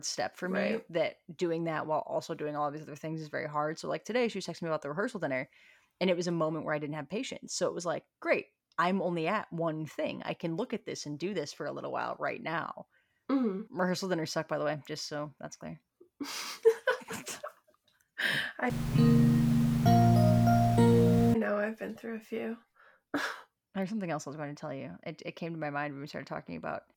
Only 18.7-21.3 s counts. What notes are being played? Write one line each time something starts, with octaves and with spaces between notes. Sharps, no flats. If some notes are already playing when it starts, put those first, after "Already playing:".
Already playing: C3 D#3 A#3
C3 D#3 A#3
A#2 F3 A#3 F5
D#5
F5
A#2 F3 A#3 A#4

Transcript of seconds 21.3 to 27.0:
know. I've been through a few. There's something else I was going to tell you. It, it came to my mind when we started talking about